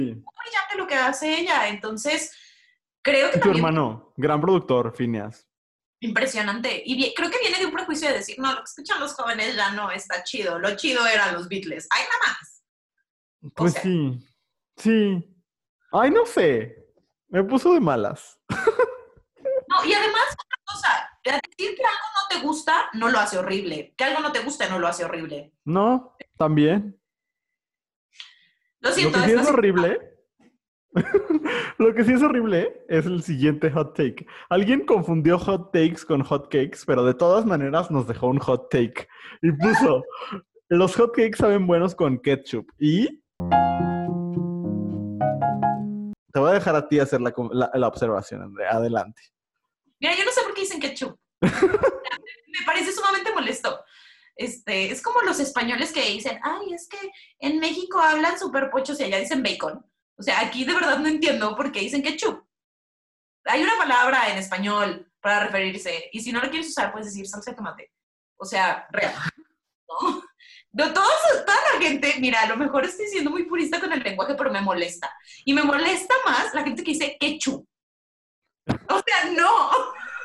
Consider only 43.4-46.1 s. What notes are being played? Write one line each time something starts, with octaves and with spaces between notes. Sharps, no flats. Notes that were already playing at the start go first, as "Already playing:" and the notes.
Already playing: F2
C4 F5 G#5
F3
F3
F3
G#2
G#2
C#3 D#5 F#5
F5 G#5
G#3
F5 G#5
G#3